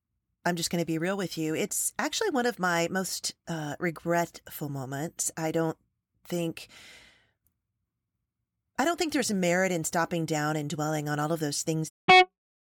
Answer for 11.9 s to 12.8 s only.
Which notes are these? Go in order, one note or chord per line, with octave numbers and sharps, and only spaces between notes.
F#4